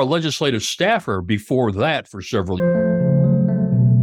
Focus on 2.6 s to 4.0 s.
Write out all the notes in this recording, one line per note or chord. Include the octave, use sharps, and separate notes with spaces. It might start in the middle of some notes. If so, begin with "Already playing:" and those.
Already playing: F3 C5
A3
C#3
F#3
A3
B2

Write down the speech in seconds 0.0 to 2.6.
a legislative staffer before that for several